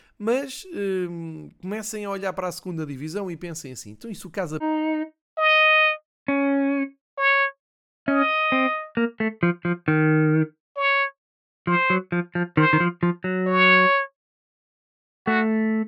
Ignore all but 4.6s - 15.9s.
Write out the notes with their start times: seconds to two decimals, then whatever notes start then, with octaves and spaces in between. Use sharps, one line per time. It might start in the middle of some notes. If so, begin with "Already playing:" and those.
Already playing: D#4
5.38 D#5
6.28 C#4
7.18 C#5
8.08 C#4 D#5
8.52 C4
8.97 A#3
9.20 A3
9.43 F3
9.65 F3
9.88 D#3
10.77 C#5
11.67 F3 C5
11.90 F#3
12.12 F3
12.35 F3
12.57 D#3 C5
12.73 D#3
12.80 F3
13.03 F3
13.24 F#3
13.47 C#5
15.26 A3 F#4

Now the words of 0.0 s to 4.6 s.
mas comecem a olhar para a segunda divisão e pensem assim: então, e se o Casa